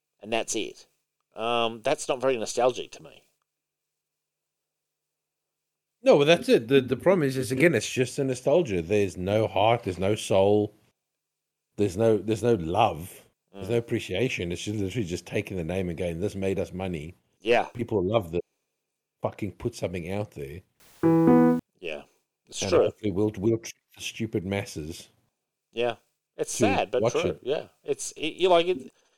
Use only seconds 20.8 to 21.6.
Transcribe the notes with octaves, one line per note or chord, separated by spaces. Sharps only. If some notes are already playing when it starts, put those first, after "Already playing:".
E3
B3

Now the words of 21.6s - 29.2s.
yeah, it's and true. hopefully We'll we'll stupid masses. Yeah, it's sad but true. it. Yeah, it's it, you like it.